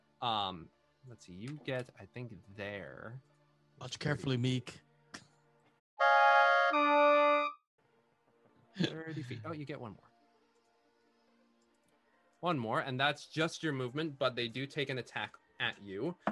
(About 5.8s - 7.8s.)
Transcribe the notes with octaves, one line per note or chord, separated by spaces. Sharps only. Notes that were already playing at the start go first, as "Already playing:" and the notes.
C#5 D#5 F5 G#5
D4 D6 D#6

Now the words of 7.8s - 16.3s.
30 feet. Oh, you get one more. One more, and that's just your movement, but they do take an attack at you,